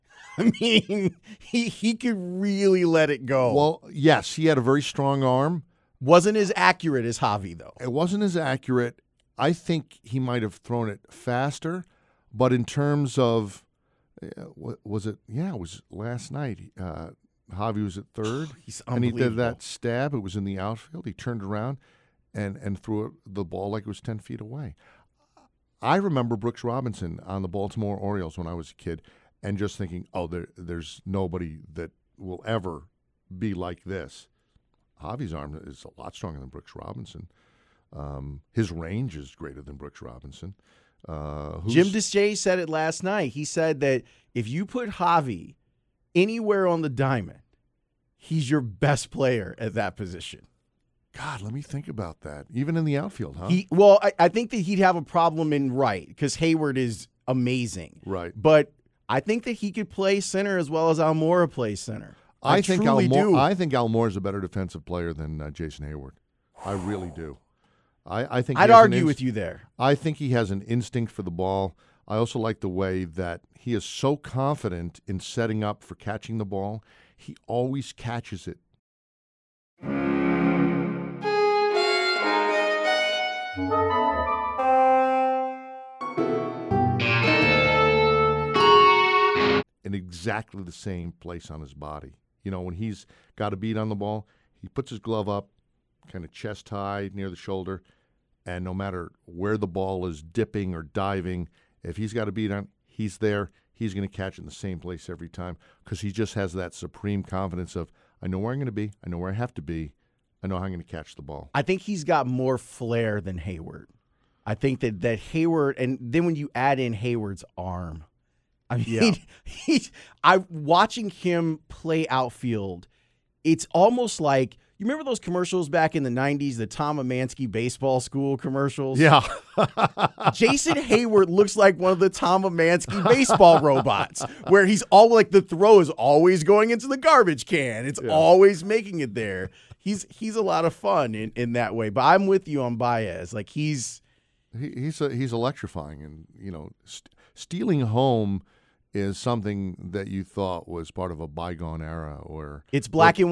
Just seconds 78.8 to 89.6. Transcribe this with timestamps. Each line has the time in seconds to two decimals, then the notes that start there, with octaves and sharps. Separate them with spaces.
79.80 C#2 F3
81.22 G#4
81.71 F#4 F5
82.20 G#3 D#4
82.50 D#5
82.85 F#5
83.55 F#2
83.70 A4 D#5
83.89 B3 C#5 E5 A5 B5
84.10 D2 D#5
84.26 D6
84.59 C4
86.01 C#6
86.17 B2 E4 A4
86.71 G2 B2 G4
87.01 A#2
87.23 A#3 D#4 A4
87.42 D2 A#3
88.56 F#4 G#4 A#5
89.37 F2 G#3